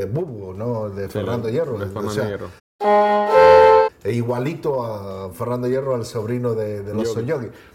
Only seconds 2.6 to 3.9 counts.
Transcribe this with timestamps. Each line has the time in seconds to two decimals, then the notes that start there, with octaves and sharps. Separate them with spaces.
2.82 G#3
3.29 A4 C5